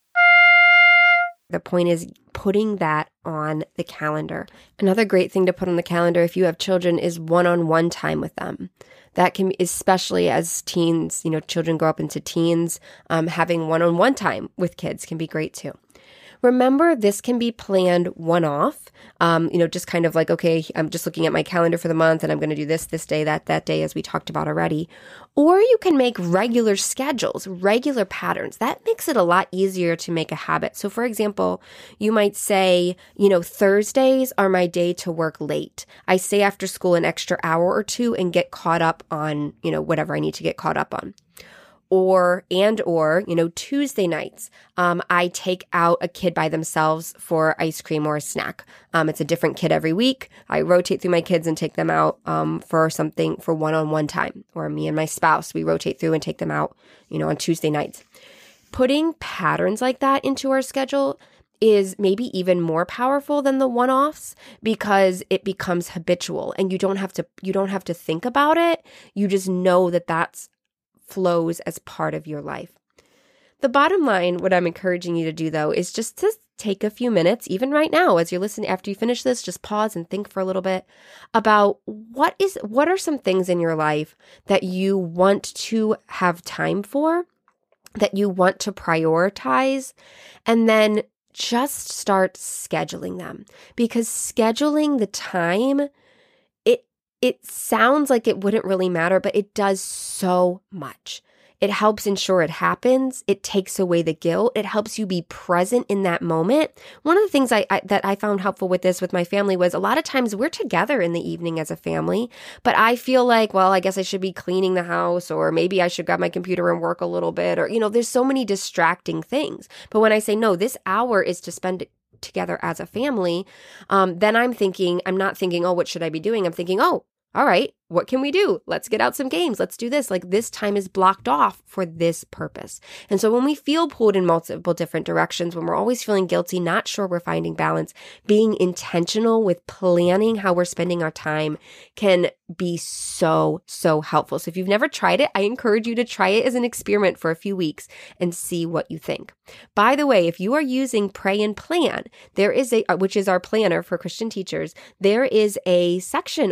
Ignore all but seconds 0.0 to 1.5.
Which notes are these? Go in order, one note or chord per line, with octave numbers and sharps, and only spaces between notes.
F5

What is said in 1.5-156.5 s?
The point is putting that on the calendar. Another great thing to put on the calendar if you have children is one on one time with them that can especially as teens you know children grow up into teens um, having one-on-one time with kids can be great too Remember, this can be planned one off. Um, you know, just kind of like, okay, I'm just looking at my calendar for the month and I'm going to do this, this day, that, that day, as we talked about already. Or you can make regular schedules, regular patterns. That makes it a lot easier to make a habit. So, for example, you might say, you know, Thursdays are my day to work late. I stay after school an extra hour or two and get caught up on, you know, whatever I need to get caught up on or and or you know tuesday nights um, i take out a kid by themselves for ice cream or a snack. Um, it's a different kid every week. I rotate through my kids and take them out um, for something for one-on-one time or me and my spouse we rotate through and take them out you know on tuesday nights. Putting patterns like that into our schedule is maybe even more powerful than the one-offs because it becomes habitual and you don't have to you don't have to think about it. You just know that that's flows as part of your life. The bottom line, what I'm encouraging you to do though, is just to take a few minutes, even right now, as you're listening, after you finish this, just pause and think for a little bit about what is, what are some things in your life that you want to have time for, that you want to prioritize, and then just start scheduling them because scheduling the time it sounds like it wouldn't really matter, but it does so much. It helps ensure it happens. It takes away the guilt. It helps you be present in that moment. One of the things I, I, that I found helpful with this with my family was a lot of times we're together in the evening as a family, but I feel like, well, I guess I should be cleaning the house or maybe I should grab my computer and work a little bit or, you know, there's so many distracting things. But when I say, no, this hour is to spend together as a family, um, then I'm thinking, I'm not thinking, oh, what should I be doing? I'm thinking, oh, all right, what can we do? Let's get out some games. Let's do this. Like this time is blocked off for this purpose. And so when we feel pulled in multiple different directions, when we're always feeling guilty, not sure we're finding balance, being intentional with planning how we're spending our time can be so, so helpful. So if you've never tried it, I encourage you to try it as an experiment for a few weeks and see what you think. By the way, if you are using Pray and Plan, there is a, uh, which is our planner for Christian teachers, there is a section